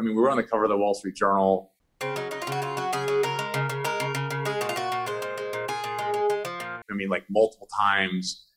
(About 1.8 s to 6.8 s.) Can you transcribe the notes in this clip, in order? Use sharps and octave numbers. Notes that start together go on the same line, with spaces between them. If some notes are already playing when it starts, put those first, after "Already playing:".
C#3 C4
F#3 D#4
F#3 D#4
F4
C#3 F#4
F#3 F4
F#3 F#4
C#3 G#4
F#3
C#3 A#4
G#3
C#3
C#3
G#3 A#4
C#3
C#3
C#3
G#3 G#4
A#2 F#4
F4
A#2 F#4
A#2
G#3 C5
A#2
G#3
A#2
A#2 G#4
A#2
G#3
G#3
G#3
F3
A#2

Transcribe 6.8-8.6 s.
I mean, like multiple times.